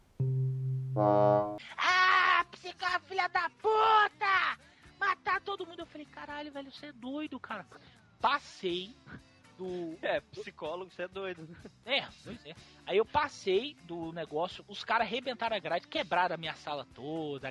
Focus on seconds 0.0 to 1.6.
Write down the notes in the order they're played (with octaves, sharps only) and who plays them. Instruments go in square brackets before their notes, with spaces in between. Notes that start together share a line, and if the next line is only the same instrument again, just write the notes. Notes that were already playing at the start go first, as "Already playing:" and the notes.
[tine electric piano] C3
[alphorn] G#2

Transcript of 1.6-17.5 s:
Ah, psicó, filha da puta! Matar todo mundo. Eu falei, caralho, velho, você é doido, cara. Passei do. É, psicólogo, você é doido. É, pois é. Aí eu passei do negócio, os caras arrebentaram a grade, quebraram a minha sala toda,